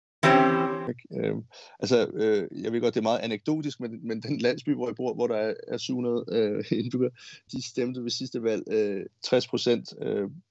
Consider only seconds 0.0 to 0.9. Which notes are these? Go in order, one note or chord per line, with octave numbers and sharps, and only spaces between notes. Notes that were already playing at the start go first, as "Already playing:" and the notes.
E3 C4 C#4 G4 C5